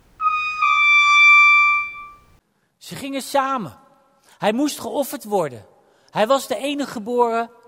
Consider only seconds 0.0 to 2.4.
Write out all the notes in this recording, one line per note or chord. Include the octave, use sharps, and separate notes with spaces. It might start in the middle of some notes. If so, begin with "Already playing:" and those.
D#6
D6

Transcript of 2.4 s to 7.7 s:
Ze gingen samen. Hij moest geofferd worden. Hij was de enige geboren